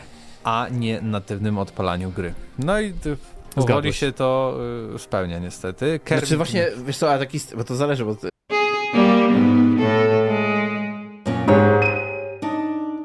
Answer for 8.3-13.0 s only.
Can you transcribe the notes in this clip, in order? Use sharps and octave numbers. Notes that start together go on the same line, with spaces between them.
G#4
G3 A#3
G#2 B3
A2 A4
G#3
F#2 A#2 C#4
G#2 G4 G#4 C#5
D#7
D4 D#4